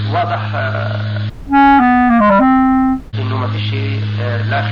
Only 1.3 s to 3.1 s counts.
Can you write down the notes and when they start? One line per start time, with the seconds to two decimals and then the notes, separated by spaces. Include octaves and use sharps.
1.49 C#4
1.79 B3
2.10 A#3
2.20 G#3
2.30 G3
2.40 C4